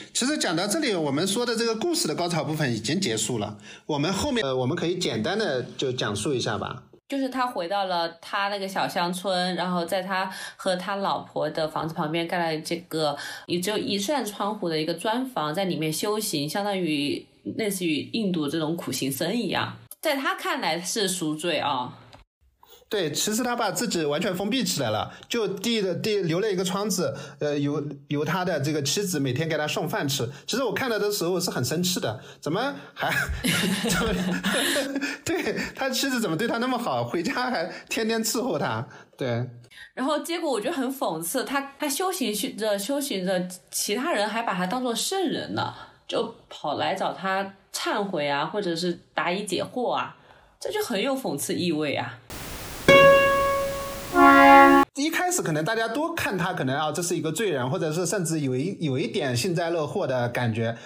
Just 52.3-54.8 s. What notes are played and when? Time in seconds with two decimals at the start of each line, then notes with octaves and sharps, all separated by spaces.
52.88 C#5
54.15 C#4 F4